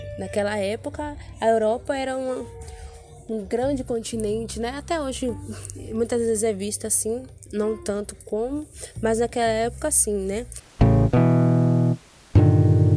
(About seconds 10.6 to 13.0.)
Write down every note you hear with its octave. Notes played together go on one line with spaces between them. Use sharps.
A1 A2 C#3
B2 E3
G2 A#2 D3 D#3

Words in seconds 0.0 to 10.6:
naquela época a Europa era uma um grande continente, né? Até hoje muitas vezes é visto assim, não tanto como, mas naquela época sim, né?